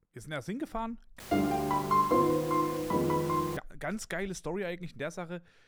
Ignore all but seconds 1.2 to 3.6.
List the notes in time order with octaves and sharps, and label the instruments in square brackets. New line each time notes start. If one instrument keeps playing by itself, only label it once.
[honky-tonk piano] D2 D3 G3 [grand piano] F5
[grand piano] G5
B5
C6
[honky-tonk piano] G#2 D#3 B3 F4 C5 [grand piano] C6
[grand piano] C6
[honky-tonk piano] F2 D#3 G#3 B3 [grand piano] B5
[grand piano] B5
C6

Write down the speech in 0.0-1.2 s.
Wir sind erst hingefahren,